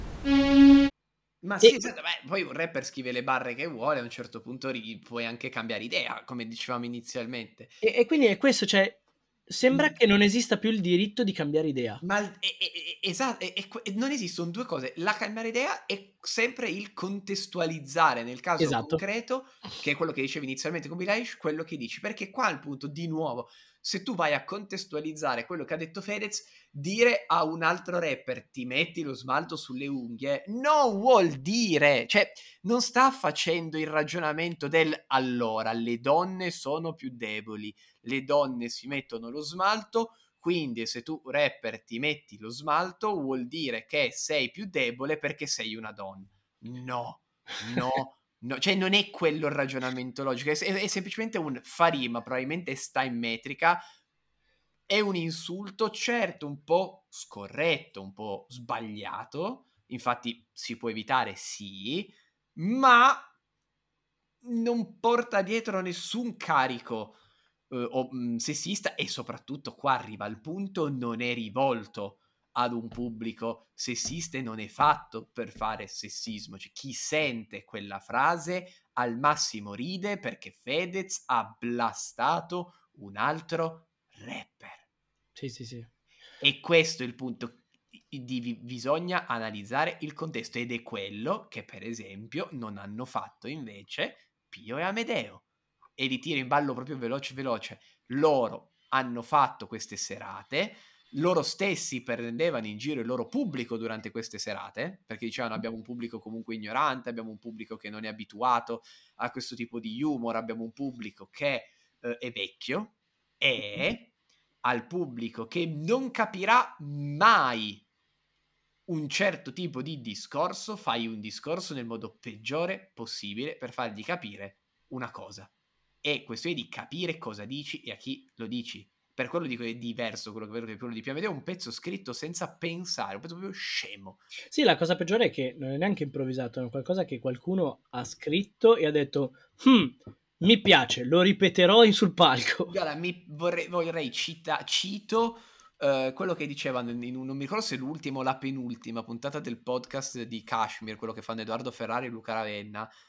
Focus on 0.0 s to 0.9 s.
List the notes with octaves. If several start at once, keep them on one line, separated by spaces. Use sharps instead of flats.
C#4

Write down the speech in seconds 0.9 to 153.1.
Ma sì, e... esatto, beh, poi un rapper scrive le barre che vuole, a un certo punto ri- puoi anche cambiare idea, come dicevamo inizialmente. E, e, quindi è questo, cioè, Sembra che non esista più il diritto di cambiare idea. Ma esatto, non esistono due cose. La cambiare idea è sempre il contestualizzare nel caso esatto. concreto, che è quello che dicevi inizialmente con Bilal, quello che dici. Perché qua il punto, di nuovo, se tu vai a contestualizzare quello che ha detto Fedez, dire a un altro rapper ti metti lo smalto sulle unghie non vuol dire, cioè non sta facendo il ragionamento del allora le donne sono più deboli, le donne si mettono lo smalto, quindi se tu rapper ti metti lo smalto vuol dire che sei più debole perché sei una donna. No, no. No, cioè non è quello il ragionamento logico, è, è, semplicemente un fa rima, probabilmente sta in metrica, è un insulto certo un po' scorretto, un po' sbagliato, infatti si può evitare sì, ma non porta dietro nessun carico eh, mh, sessista e soprattutto qua arriva al punto non è rivolto ad un pubblico sessista e non è fatto per fare sessismo. Cioè, chi sente quella frase al massimo ride perché Fedez ha blastato un altro rapper. Sì, sì, sì. E questo è il punto. Di, bisogna analizzare il contesto ed è quello che per esempio non hanno fatto invece Pio e Amedeo e li tiro in ballo proprio veloce veloce loro hanno fatto queste serate loro stessi prendevano in giro il loro pubblico durante queste serate, perché dicevano abbiamo un pubblico comunque ignorante, abbiamo un pubblico che non è abituato a questo tipo di humor, abbiamo un pubblico che eh, è vecchio e al pubblico che non capirà mai un certo tipo di discorso, fai un discorso nel modo peggiore possibile per fargli capire una cosa. È questione di capire cosa dici e a chi lo dici per quello dico è diverso quello che vedo che quello di Piamede è un pezzo scritto senza pensare, un pezzo proprio scemo. Sì, la cosa peggiore è che non è neanche improvvisato, è qualcosa che qualcuno ha scritto e ha detto hm, mi piace, lo ripeterò in sul palco. Guarda, mi vorrei, vorrei cita, cito uh, quello che dicevano in, in, non mi ricordo se l'ultima o la penultima puntata del podcast di Kashmir, quello che fanno Edoardo Ferrari e Luca Ravenna.